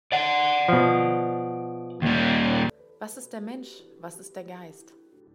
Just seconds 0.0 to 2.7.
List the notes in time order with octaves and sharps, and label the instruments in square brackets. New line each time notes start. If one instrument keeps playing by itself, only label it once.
[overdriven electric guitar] D5 F#5
[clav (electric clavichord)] B2 F3
[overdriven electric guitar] D#2 G3